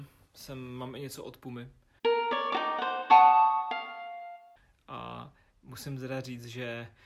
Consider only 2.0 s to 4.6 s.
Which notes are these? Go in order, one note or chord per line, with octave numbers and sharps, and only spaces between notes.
A#4
C#5 D5
D#4 F#4 D6
C5 F#5
F#5 A5 C#6 D#6
F5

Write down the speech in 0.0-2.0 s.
jsem, mám i něco od Pumy.